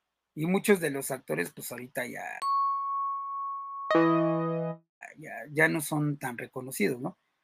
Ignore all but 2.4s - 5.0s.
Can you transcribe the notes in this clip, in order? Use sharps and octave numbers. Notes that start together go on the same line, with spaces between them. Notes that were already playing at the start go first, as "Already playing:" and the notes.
C#6
E3 D#5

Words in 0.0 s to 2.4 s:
y muchos de los actores, pues ahorita ya,